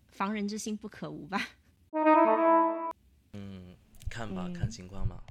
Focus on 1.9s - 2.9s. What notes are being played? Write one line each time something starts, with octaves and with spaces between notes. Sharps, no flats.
D#4
D#4
E4
A3
E4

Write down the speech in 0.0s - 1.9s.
防人之心不可无吧。